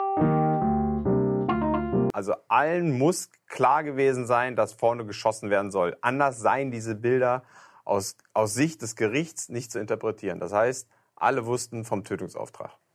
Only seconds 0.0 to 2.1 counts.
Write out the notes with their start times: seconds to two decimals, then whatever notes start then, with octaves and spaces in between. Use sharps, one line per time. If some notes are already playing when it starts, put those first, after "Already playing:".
Already playing: G4
0.17 D#3 A#3 D#4
0.61 D2
1.05 C3 G3 A#3 D4
1.48 D2 F4
1.62 D#4
1.74 F4
1.92 C3 G3 A#3